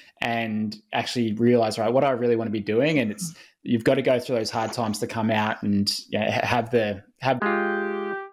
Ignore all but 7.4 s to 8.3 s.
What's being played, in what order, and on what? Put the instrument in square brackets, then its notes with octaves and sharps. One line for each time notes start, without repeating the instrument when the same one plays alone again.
[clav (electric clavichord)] G#3 F4 [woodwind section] G4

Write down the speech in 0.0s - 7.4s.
and actually realize right what I really want to be doing and it's you've got to go through those hard times to come out and you know, have the have